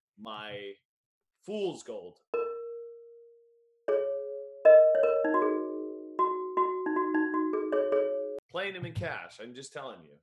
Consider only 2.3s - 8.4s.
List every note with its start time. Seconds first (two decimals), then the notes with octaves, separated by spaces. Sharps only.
2.34 A#4
3.88 G#4 C#5
4.65 A#4 D#5
4.95 C#5
5.03 A#4
5.24 D#4
5.34 F#4
5.42 G#4
6.19 F#4
6.57 F#4
6.86 D#4
6.96 F#4
7.14 D#4
7.34 F#4
7.53 G#4
7.72 G#4 C#5
7.92 G#4 C#5